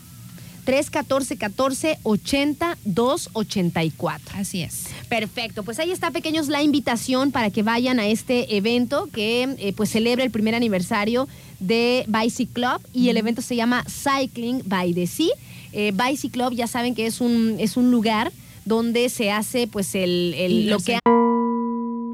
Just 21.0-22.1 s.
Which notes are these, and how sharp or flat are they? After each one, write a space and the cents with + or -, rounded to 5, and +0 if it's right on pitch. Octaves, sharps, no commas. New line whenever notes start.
A#3 +5 B5 +0